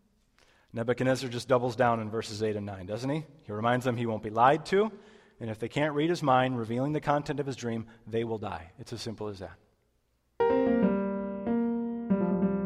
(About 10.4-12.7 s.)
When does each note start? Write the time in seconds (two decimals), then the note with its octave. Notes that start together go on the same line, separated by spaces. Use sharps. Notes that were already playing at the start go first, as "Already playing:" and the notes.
Already playing: G4 A#4
10.50 C4
10.66 A#3
10.82 G3
11.47 A#3
12.10 G3
12.20 F3
12.31 G3
12.42 G3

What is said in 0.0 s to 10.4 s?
Nebuchadnezzar just doubles down in verses 8 and 9, doesn't he? He reminds them he won't be lied to, and if they can't read his mind, revealing the content of his dream, they will die. It's as simple as that.